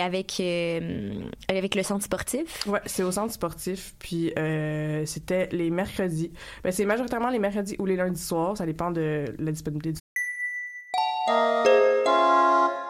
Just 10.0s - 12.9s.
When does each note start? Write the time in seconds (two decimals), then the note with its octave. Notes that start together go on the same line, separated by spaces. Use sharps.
10.16 B6
10.94 F#5 A5
11.28 A#3 D#5 E5
11.65 G#4 C5
12.06 C#4 F4 E5